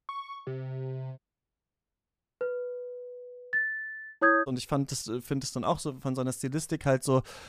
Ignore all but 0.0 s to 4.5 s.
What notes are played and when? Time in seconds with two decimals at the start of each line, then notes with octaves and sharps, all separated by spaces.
0.09 C#6
0.47 C3
2.41 B4
3.53 A6
4.21 E4 C#5 D#6 G6 G#6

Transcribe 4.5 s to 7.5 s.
Und ich fand das, finde es dann auch so von seiner Stilistik halt so